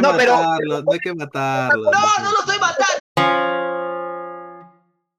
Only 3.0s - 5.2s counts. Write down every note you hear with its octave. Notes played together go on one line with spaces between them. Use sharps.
F3 C#4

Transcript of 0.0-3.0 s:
No, pero- matarlo, no hay que matarlo. No, no lo estoy matando,